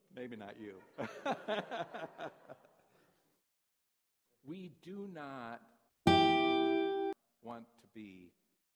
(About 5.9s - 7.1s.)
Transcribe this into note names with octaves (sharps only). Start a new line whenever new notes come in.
E4 G4